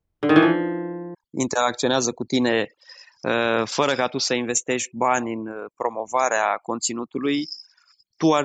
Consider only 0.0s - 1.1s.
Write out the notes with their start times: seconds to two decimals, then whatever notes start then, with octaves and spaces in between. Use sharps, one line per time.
0.23 D3
0.29 D#3
0.36 E3
0.42 F3